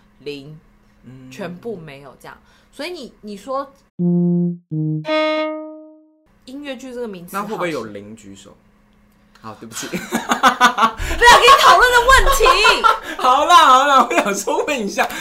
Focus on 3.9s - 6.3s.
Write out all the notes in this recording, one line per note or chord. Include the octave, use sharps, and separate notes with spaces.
F3
D#3
D#4